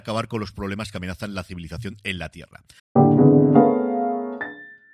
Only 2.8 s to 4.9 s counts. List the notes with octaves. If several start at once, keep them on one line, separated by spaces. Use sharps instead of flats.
F#1 A2 D3 G4
G#1 B2 D3 E3 G#3
A3 B3 C#4 G#4 A#4 F5
A6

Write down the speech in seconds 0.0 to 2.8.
acabar con los problemas que amenazan la civilización en la Tierra.